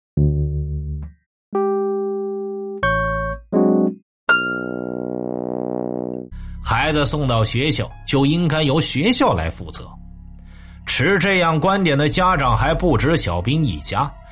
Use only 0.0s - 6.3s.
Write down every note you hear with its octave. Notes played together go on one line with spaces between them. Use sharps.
D2
G#3 G4
A1 C#5 C#6 G6
F#3 G#3 C4 D4 F#4
B1 F6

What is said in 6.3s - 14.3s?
孩子送到学校就应该由学校来负责。持这样观点的家长还不止小兵一家。